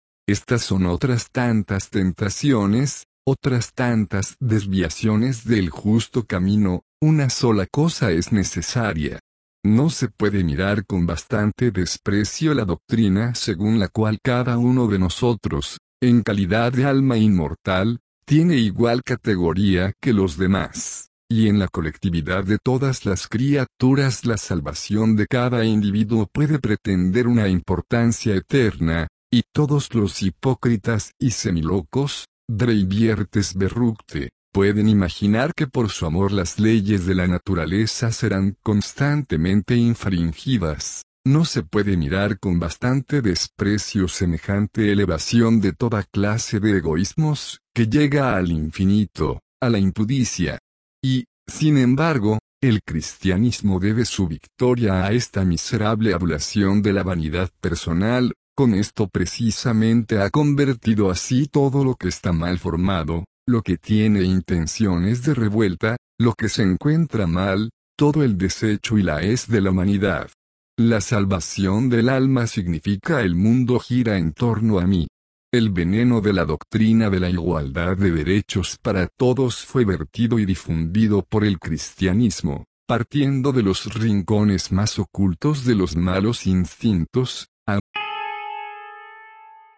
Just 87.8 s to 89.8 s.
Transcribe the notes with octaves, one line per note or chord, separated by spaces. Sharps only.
G#4 A4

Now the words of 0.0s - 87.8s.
Estas son otras tantas tentaciones, otras tantas desviaciones del justo camino, una sola cosa es necesaria. No se puede mirar con bastante desprecio la doctrina según la cual cada uno de nosotros, en calidad de alma inmortal, tiene igual categoría que los demás, y en la colectividad de todas las criaturas la salvación de cada individuo puede pretender una importancia eterna, y todos los hipócritas y semilocos, Dreiviertes Berructe, pueden imaginar que por su amor las leyes de la naturaleza serán constantemente infringidas. No se puede mirar con bastante desprecio semejante elevación de toda clase de egoísmos, que llega al infinito, a la impudicia. Y, sin embargo, el cristianismo debe su victoria a esta miserable abulación de la vanidad personal, con esto precisamente ha convertido así todo lo que está mal formado, lo que tiene intenciones de revuelta, lo que se encuentra mal, todo el desecho y la es de la humanidad. La salvación del alma significa el mundo gira en torno a mí. El veneno de la doctrina de la igualdad de derechos para todos fue vertido y difundido por el cristianismo, partiendo de los rincones más ocultos de los malos instintos, ha